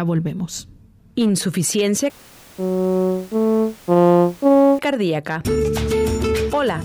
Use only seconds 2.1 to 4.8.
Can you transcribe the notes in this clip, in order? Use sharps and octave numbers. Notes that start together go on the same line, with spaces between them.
F#3
A3
F3
C#4